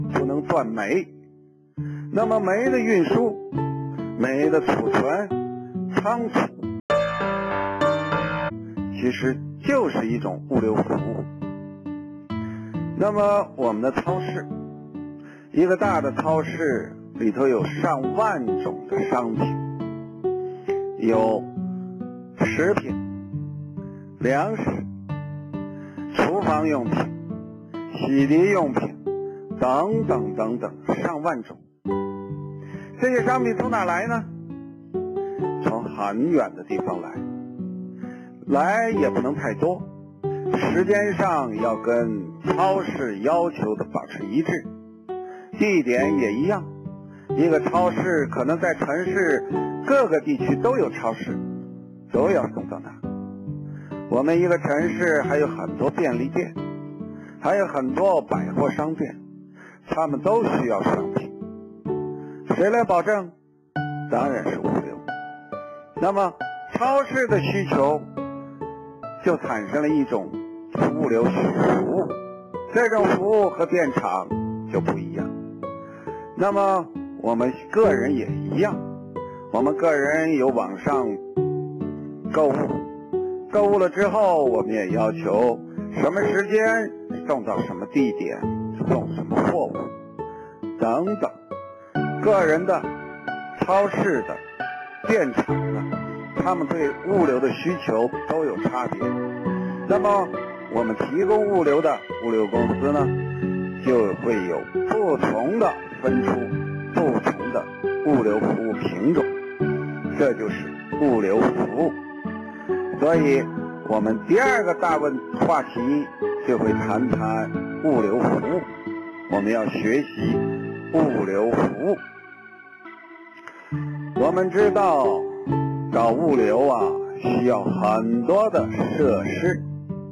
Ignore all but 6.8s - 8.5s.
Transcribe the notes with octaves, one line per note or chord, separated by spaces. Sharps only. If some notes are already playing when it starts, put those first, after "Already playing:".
A1 D5
G3
G2
D#3 D5
A1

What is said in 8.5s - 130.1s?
其实就是一种物流服务。那么我们的超市，一个大的超市里头有上万种的商品，有食品、粮食、厨房用品、洗涤用品。等等等等，上万种。这些商品从哪来呢？从很远的地方来，来也不能太多，时间上要跟超市要求的保持一致，地点也一样。一个超市可能在城市各个地区都有超市，都要送到那。我们一个城市还有很多便利店，还有很多百货商店。他们都需要商品，谁来保证？当然是物流。那么，超市的需求就产生了一种物流服务，这种服务和电厂就不一样。那么，我们个人也一样，我们个人有网上购物，购物了之后，我们也要求什么时间送到什么地点。送什么货物等等，个人的、超市的、电厂的，他们对物流的需求都有差别。那么，我们提供物流的物流公司呢，就会有不同的分出不同的物流服务品种，这就是物流服务。所以，我们第二个大问话题就会谈谈物流服务。我们要学习物流服务。我们知道搞物流啊，需要很多的设施，